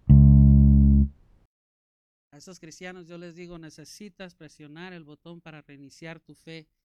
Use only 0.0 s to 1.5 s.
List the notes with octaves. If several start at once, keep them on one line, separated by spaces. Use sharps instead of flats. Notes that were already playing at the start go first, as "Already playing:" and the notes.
C#2